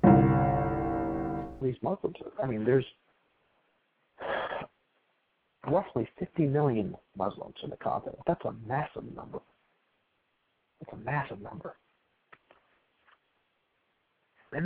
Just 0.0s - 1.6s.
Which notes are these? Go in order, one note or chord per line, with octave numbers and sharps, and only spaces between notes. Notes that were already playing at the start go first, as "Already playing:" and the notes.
G1 C2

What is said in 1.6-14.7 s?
these Muslims, I mean, there's roughly 50 million Muslims in the continent. That's a massive number. That's a massive number. And